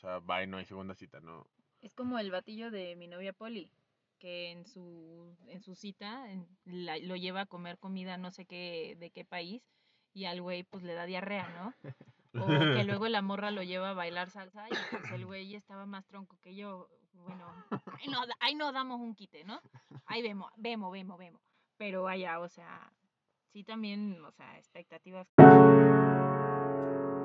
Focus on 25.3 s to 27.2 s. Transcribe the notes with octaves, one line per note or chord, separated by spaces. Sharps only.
C#3 F#3 A3 F#4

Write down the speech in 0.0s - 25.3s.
sea, bye, no hay segunda cita, ¿no? Es como el batillo de mi novia Polly, que en su, en su cita en- la- lo lleva a comer comida no sé qué, de qué país, y al güey pues le da diarrea, ¿no? O que luego la morra lo lleva a bailar salsa y pues el güey estaba más tronco que yo. Bueno, ahí no, ahí no damos un quite, ¿no? Ahí vemos, vemos, vemos, vemos. Pero vaya, o sea, sí también, o sea, expectativas